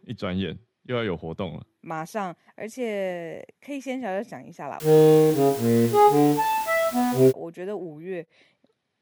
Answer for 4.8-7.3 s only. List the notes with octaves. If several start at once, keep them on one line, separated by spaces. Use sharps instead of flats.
D#3
C#3
A#2
G#4
D3
A5
E5
B3
C3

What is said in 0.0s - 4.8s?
一转眼又要有活动了，马上，而且可以先小小讲一下啦。